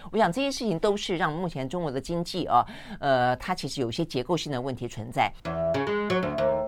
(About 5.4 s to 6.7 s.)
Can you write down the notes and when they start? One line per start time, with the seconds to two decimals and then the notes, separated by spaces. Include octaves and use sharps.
5.45 E2
5.74 C#3
5.87 G#3
6.10 F#3
6.23 D2
6.38 D#2